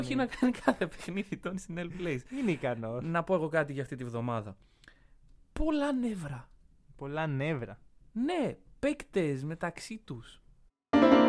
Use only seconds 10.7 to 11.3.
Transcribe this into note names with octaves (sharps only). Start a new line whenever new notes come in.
A#3 D4
C4 E4
A#3 D4